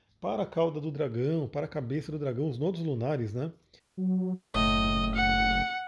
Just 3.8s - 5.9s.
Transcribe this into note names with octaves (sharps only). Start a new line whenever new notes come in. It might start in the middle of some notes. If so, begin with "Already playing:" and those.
F#3
F#1 A2 D#5
F#5 C#7